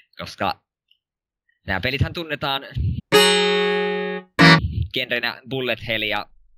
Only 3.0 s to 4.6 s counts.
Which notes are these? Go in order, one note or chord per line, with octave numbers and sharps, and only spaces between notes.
F#3 G#4
F#2 E3 A#3